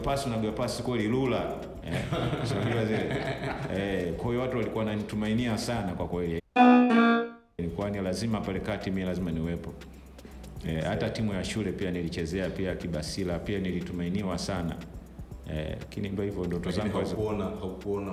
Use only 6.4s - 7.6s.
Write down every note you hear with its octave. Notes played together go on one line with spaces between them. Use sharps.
B3
A#3